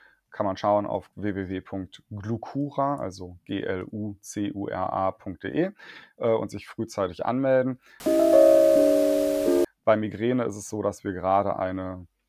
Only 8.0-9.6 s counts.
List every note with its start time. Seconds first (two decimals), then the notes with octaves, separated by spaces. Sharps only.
8.06 C#4 E4 G4 D#5
8.19 E5
8.33 C#5 D#5
8.76 D4 G4
9.46 C#4 F4 A4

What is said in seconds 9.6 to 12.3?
Bei Migräne ist es so, dass wir gerade eine